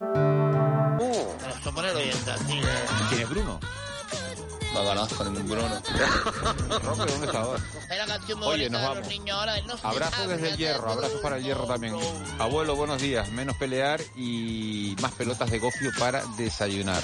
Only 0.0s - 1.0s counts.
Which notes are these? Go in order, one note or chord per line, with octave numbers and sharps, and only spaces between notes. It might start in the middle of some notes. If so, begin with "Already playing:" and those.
Already playing: G3 A3
D3
C3